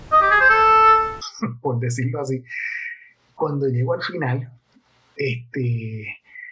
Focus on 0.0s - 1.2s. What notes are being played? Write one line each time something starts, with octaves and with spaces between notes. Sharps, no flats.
D#5
G4
G#4
C5
A4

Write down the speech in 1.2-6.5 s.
por decirlo así. Cuando llego al final, este,